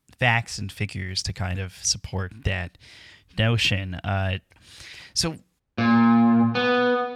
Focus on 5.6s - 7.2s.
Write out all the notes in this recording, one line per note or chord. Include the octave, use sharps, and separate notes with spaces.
A#2
B3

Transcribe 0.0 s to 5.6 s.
facts and figures to kind of support that notion. Uh, so